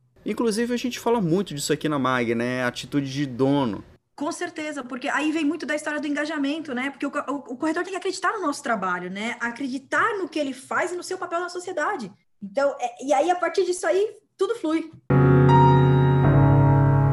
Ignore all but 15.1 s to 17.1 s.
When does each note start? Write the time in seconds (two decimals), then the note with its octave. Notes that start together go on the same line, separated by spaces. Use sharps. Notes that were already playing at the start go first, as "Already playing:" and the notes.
Already playing: F2 C#3 F#3 B3
15.49 A#5
16.23 G#1 F#2 C#3